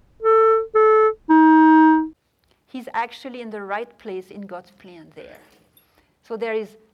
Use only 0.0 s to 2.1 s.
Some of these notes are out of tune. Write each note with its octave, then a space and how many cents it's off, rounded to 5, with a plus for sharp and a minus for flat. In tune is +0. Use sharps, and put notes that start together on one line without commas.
A4 +20
A4 -20
D#4 +25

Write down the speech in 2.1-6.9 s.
he's actually in the right place in God's plan there. So there is